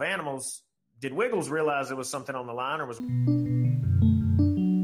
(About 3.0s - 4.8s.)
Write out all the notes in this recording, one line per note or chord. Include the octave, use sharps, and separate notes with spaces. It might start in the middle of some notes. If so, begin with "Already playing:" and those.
Already playing: B3
B2
D4
B2
D3
F#2
A3
F#2
D4
F#3